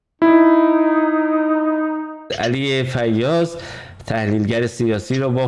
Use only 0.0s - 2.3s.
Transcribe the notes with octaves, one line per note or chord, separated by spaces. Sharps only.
D#4 E4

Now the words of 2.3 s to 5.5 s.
علی فیاض تحلیلگر سیاسی رو با